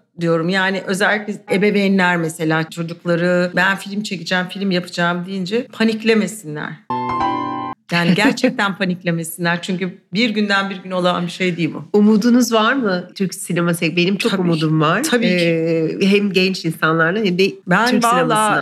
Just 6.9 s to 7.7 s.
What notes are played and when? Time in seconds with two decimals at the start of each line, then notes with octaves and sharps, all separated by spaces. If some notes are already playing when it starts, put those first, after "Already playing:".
Already playing: B2 A5 C6
7.09 C6
7.20 D4 G5 B5